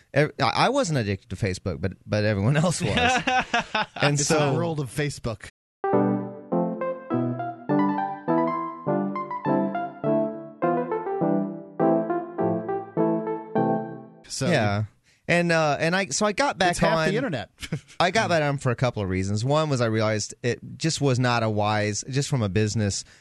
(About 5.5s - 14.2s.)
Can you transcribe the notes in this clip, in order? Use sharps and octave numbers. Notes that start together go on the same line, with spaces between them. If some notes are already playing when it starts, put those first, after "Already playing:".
G4
B2 G3 B3 D4 A4
F3 A3 C4
C5
B2 B3 E4 E5
F5
D3 G3 D4 A5
B5
A5
G5
E3 B3 E4 A5
B5
C6
D3 G3 D4 F4
C6
B5
D3 G3 C4 E4 A5
F5
D3 A3 E4 E5
E3 B3 F4 C5
B4
A4
G4
E3 G3 D4
E3 A3 C4 E4 G4
F4
A2 F3 A3 E4 G4
G4
E3 A3 E4 A4
A4
C3 E3 A3 G5